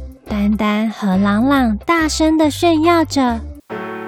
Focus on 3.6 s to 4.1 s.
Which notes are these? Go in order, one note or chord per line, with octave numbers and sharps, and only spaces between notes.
A2 F#3 A3